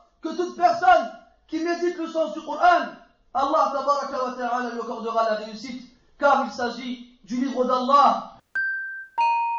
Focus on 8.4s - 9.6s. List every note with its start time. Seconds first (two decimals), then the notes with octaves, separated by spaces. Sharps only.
8.55 G6
9.18 A#5 D#7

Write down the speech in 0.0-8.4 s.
que toute personne qui médite le sens du Coran, Allah ta'ala lui accordera la réussite, car il s'agit du livre d'Allah.